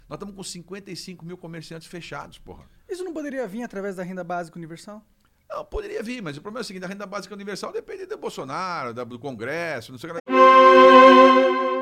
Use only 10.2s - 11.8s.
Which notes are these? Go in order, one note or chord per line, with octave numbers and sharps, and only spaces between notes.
C4 F#4 C5 C6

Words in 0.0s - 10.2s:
Nós estamos com 55 mil comerciantes fechados, porra. Isso não poderia vir através da renda básica universal? Não, poderia vir, mas o problema é o seguinte: a renda básica universal depende do Bolsonaro, do Congresso, não sei o que.